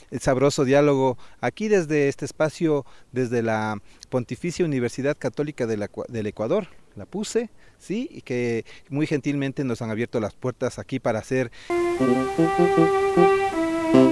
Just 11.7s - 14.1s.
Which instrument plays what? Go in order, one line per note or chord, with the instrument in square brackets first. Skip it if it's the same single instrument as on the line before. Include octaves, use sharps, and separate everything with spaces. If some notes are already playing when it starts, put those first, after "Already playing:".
Already playing: [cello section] F4
[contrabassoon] C3 [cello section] G4
[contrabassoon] B2
C3
[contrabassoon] E3 [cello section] G4
[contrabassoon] F3
E3
[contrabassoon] F3 [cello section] G4
[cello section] E4
[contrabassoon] C3